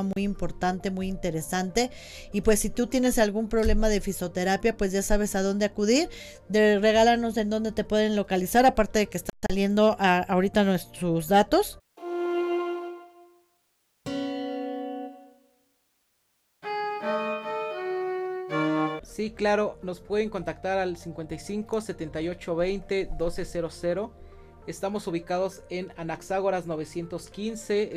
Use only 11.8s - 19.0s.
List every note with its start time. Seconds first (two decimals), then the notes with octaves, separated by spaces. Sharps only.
12.02 F4
14.06 B3 C#4
16.63 G#4
17.01 A3 D#5
17.42 A4 D#5
17.73 F#4
18.50 D#3 D5